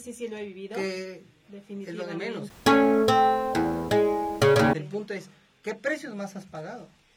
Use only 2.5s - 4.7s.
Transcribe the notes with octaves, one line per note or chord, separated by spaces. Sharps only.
A3 C#4
C4
E2
G#3
C#3
D#2 C#3